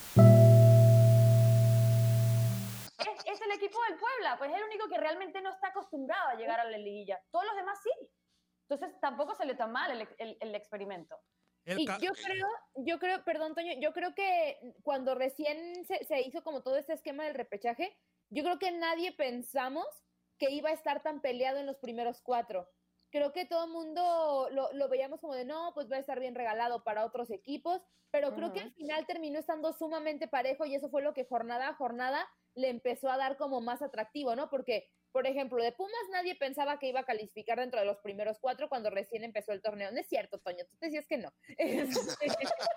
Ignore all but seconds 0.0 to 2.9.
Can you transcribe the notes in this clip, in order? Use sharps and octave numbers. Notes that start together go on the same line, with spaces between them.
A#2 G3 E5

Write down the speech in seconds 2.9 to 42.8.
es, el equipo del Puebla, pues es el único que realmente no está acostumbrado a llegar a la liguilla. Todos los demás sí. Entonces tampoco salió tan mal el experimento y yo creo, yo creo, perdón, Toño, yo creo que cuando recién se, hizo como todo este esquema del repechaje, yo creo que nadie pensamos que iba a estar tan peleado en los primeros cuatro. Creo que todo el mundo lo, veíamos como de no, pues va a estar bien regalado para otros equipos, pero creo que al final terminó estando sumamente parejo y eso fue lo que jornada a jornada le empezó a dar como más atractivo, ¿no? Porque por ejemplo, de Pumas nadie pensaba que iba a calificar dentro de los primeros cuatro cuando recién empezó el torneo. No es cierto, Toño, tú decías que no. Solamente